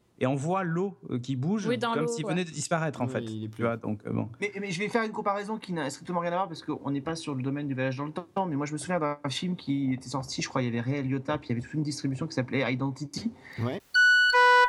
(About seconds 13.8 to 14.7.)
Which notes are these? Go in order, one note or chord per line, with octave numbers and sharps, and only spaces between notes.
F#6
B4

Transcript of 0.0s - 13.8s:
et on voit l'eau euh, qui bouge, Oui, comme s'il ouais. venait de disparaître, en fait. il est plus Tu vois, donc, euh, bon. Mais, mais je vais faire une comparaison qui n'a strictement rien à voir parce qu'on n'est pas sur le domaine du voyage dans le temps. Mais moi, je me souviens d'un film qui était sorti, je crois, il y avait Ray Liotta, puis il y avait toute une distribution qui s'appelait Identity, Ouais.